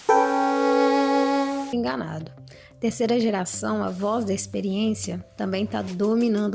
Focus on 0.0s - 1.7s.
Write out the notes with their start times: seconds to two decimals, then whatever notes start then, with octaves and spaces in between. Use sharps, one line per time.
0.09 C#4 A4 B4 G5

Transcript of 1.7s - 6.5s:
enganado. Terceira geração, a voz da experiência, também está dominando